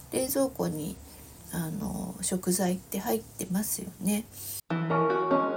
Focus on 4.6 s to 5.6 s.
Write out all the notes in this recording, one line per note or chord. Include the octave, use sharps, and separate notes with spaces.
E3
C#4 A#4
F#4
G#3 C#4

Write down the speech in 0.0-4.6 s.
冷蔵庫にあの食材って入ってますよね。